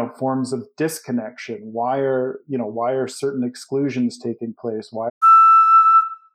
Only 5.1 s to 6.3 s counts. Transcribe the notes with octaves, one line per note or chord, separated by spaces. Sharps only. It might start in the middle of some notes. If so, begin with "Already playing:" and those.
E6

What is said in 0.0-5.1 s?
know forms of disconnection why are you know why are certain exclusions taking place why